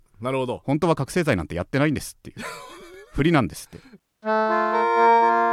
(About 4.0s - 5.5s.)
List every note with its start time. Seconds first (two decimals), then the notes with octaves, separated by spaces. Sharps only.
4.25 A3
4.49 F4
4.73 A#4
4.97 A#3
5.22 F4